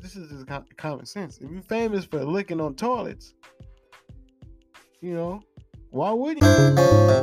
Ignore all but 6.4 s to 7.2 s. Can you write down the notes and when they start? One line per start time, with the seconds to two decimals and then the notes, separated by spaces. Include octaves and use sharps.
6.41 G2 D4 E4 C5
6.58 C#3
6.77 F3 C#4
6.92 G#2
7.09 C3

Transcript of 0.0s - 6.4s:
this is just common sense. If you're famous for licking on toilets, you know, why wouldn't